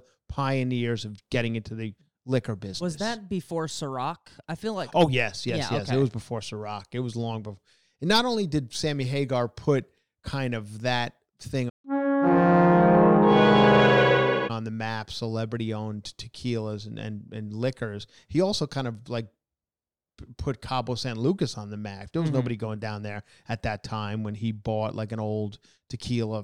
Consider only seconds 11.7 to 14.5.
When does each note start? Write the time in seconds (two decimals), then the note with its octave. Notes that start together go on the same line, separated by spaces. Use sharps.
11.87 C#4
12.24 D#3 F3
12.71 G#3
13.26 C2 B4 C#5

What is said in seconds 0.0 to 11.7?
the pioneers of getting into the liquor business. Was that before Ciroc? I feel like. Oh yes, yes, Yeah, yes. okay. It was before Ciroc. It was long before. And not only did Sammy Hagar put kind of that thing